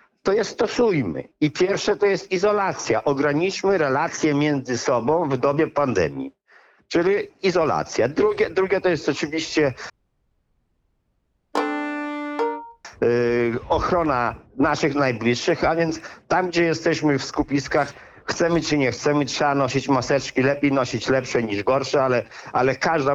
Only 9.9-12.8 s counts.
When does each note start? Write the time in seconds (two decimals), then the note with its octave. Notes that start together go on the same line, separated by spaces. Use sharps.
11.55 A3 C4 D4
12.39 A#4